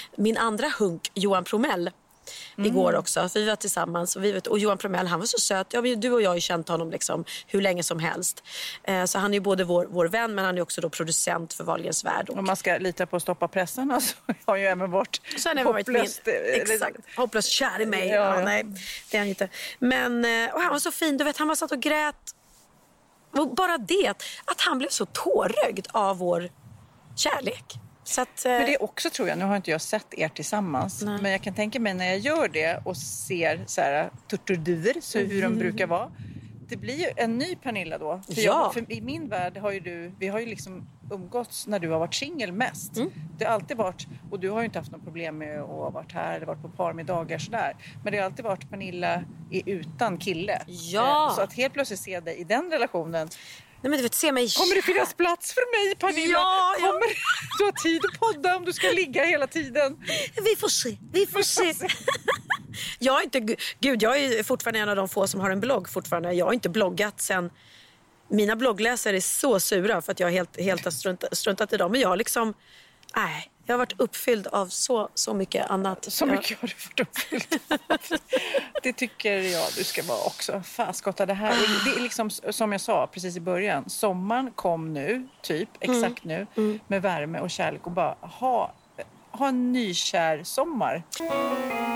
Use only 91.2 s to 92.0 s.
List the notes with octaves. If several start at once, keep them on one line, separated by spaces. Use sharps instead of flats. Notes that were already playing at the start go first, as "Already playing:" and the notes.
Already playing: E4
B3 C#4
C4
A#3 G#4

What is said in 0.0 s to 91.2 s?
min andra hunk Johan Promell igår också. Vi var tillsammans och, vi vet, och Johan Promell han var så söt. Ja, vi- du och jag har ju känt honom liksom hur länge som helst. Eh, så han är ju både vår, vår vän men han är också då producent för Wahlgrens värld. Och Om man ska lita på att stoppa pressarna så har ju även varit Så han varit min, hopplöst, eh, exakt, hopplöst kär i mig. Ja, Ja. Nej, det är han inte. Men eh, och han var så fin. Du vet, han var satt och grät. Och bara det, att- att han blev så tårögd av vår kärlek. Att, eh, Men det är också tror jag, nu har inte jag sett er tillsammans, Nej. men jag kan tänka mig när jag gör det och ser så här turturduver, så hur de brukar vara. Det blir ju en ny Pernilla då. För, Ja. jag, för I min värld har ju du, vi har ju liksom umgåtts när du har varit singel mest. Det har alltid varit, och du har ju inte haft något problem med att ha varit här eller varit på parmiddagar sådär. Men det har alltid varit Pernilla är utan kille. Ja. Eh, Så att helt plötsligt se dig i den relationen. Nej, men du vet, se mig Kommer det finnas plats för mig Pernilla? Ja, ja. Kommer du har tid att podda om du ska ligga hela tiden? Vi får se, vi får se. jag är inte, gud, jag är fortfarande en av de få som har en blogg fortfarande. Jag har inte bloggat sen mina bloggläsare är så sura för att jag helt, helt har struntat, struntat i dem. Men jag liksom, nej, jag har varit uppfylld av så, så mycket annat. Så Jag- mycket har du fått uppfyllt. det tycker jag du ska vara också. Faskotta, det här är, det är liksom som jag sa precis i början. Sommaren kom nu, typ, exakt nu, med värme och kärlek och bara ha, ha en nykär sommar.